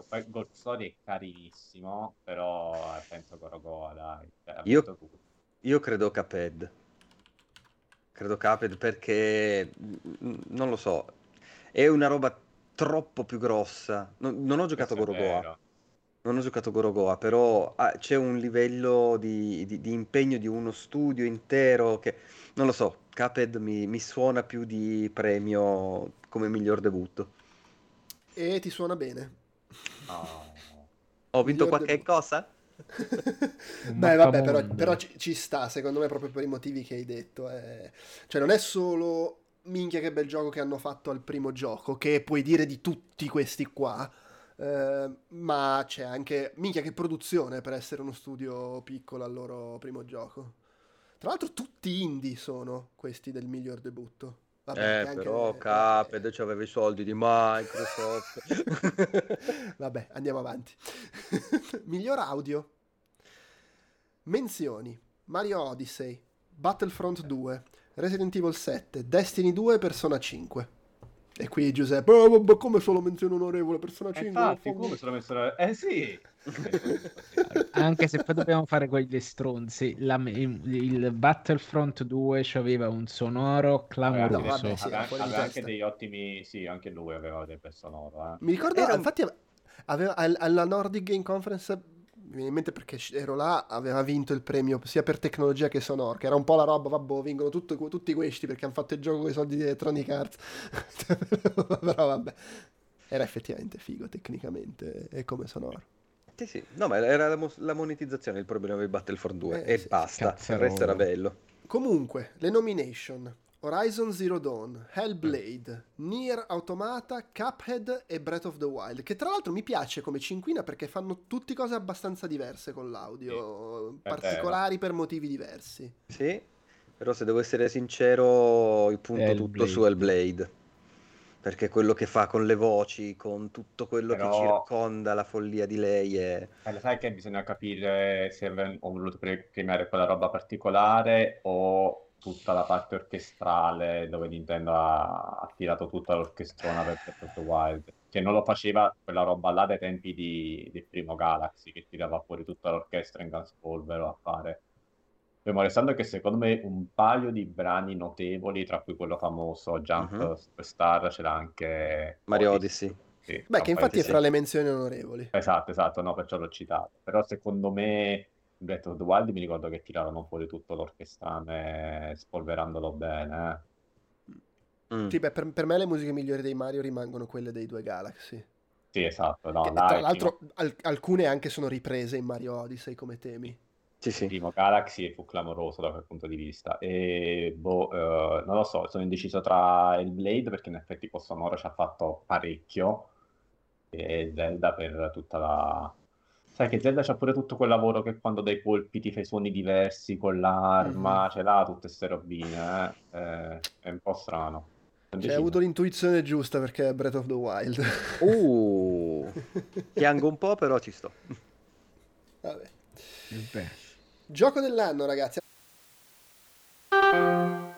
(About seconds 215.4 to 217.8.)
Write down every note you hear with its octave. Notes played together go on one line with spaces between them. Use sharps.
G4
G4
F3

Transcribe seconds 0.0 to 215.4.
Poi Golf Story è carinissimo, però eh, penso Gorogoa, dai. Cioè, Io-. Io credo Cuphead. Credo Cuphead perché mm, non lo so, è una roba troppo più grossa. Non, non ho giocato Questo Gorogoa. Non ho giocato Gorogoa, però ah, c'è un livello di, di- di impegno di uno studio intero che, non lo so, Cuphead mi, mi suona più di premio come miglior debutto. E ti suona bene. No. Ho vinto Miglior qualche debutto. cosa? Beh, vabbè, però, però ci, ci sta, secondo me, proprio per i motivi che hai detto. eh. Cioè, non è solo minchia che bel gioco che hanno fatto al primo gioco, che puoi dire di tutti questi qua, eh, ma c'è anche minchia che produzione per essere uno studio piccolo al loro primo gioco. Tra l'altro, tutti indie sono questi del miglior debutto. Vabbè, eh, che anche- però Cuphead c'aveva i soldi di Microsoft. Vabbè, andiamo avanti. Miglior audio. Menzioni. Mario Odyssey, Battlefront 2, Resident Evil 7, Destiny 2 e Persona 5. E qui Giuseppe, oh, vabbè, come solo menzione onorevole Persona Eh, 5? Infatti, vaffanculo." come messo... la- Eh sì! Anche se poi dobbiamo fare quegli stronzi, la- il, il Battlefront 2 aveva un sonoro clamoroso. No, vabbè, sì, aveva, aveva anche degli ottimi... Sì, anche lui aveva del bel sonoro, eh. Mi ricordo, Era infatti aveva, al- alla Nordic Game Conference mi viene in mente perché ero là, aveva vinto il premio sia per tecnologia che sonor, che era un po' la roba, vabbè, vincono tutto- tutti questi perché hanno fatto il gioco con i soldi di Electronic Arts. Però vabbè, era effettivamente figo tecnicamente e come sonoro. Sì, sì. No, ma era la, mo- la monetizzazione il problema di Battlefront 2 Eh, e sì, basta. Il resto era bello. Comunque, le nomination. Horizon Zero Dawn, Hellblade, Nier Automata, Cuphead e Breath of the Wild, che tra l'altro mi piace come cinquina perché fanno tutte cose abbastanza diverse con l'audio, è particolari per motivi diversi. Sì, però se devo essere sincero, il punto tutto Hellblade. su Hellblade. Perché quello che fa con le voci, con tutto quello Però- che circonda la follia di lei è... Eh, lo sai che bisogna capire se ho voluto pre- premiare quella roba particolare o tutta la parte orchestrale dove Nintendo ha, ha tirato tutta l'orchestrona per Breath Wild. Che non lo faceva quella roba là dai tempi di- del primo Galaxy, che tirava fuori tutta l'orchestra in Ganspolvero a fare. Fermo restando che secondo me un paio di brani notevoli, tra cui quello famoso Jump Mhm. Superstar, c'era anche Mario Odyssey. Sì, Beh, che infatti è fra le menzioni onorevoli. Esatto, esatto, no, perciò l'ho citato. Però secondo me Breath of the Wild mi ricordo che tirarono fuori tutto l'orchestrame spolverandolo bene. eh. Mm. Sì, beh, per, per me le musiche migliori dei Mario rimangono quelle dei due Galaxy. Sì, esatto, no, Che, tra l'altro al- alcune anche sono riprese in Mario Odyssey come temi. Sì, primo, il sì. primo Galaxy fu clamoroso da quel punto di vista. E boh, eh, non lo so, sono indeciso tra il Blade perché in effetti con sonoro ci ha fatto parecchio e Zelda per tutta la... Sai che Zelda c'ha pure tutto quel lavoro che quando dai colpi ti fai suoni diversi con l'arma, Mhm. ce l'ha tutte queste robine, eh. Eh, è un po' strano. Cioè, hai avuto l'intuizione giusta perché è Breath of the Wild. Uh, piango un po', però ci sto. Vabbè. Beh, Gioco dell'anno, ragazzi.